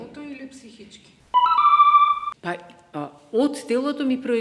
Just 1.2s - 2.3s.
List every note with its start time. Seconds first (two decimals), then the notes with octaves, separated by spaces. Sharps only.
1.34 B5
1.46 E6
1.58 D6